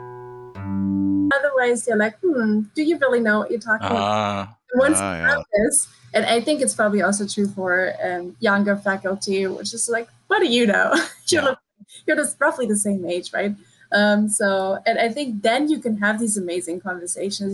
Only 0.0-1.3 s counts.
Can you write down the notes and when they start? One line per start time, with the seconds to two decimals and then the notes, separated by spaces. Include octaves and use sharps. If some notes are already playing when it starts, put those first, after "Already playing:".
Already playing: B2
0.55 G2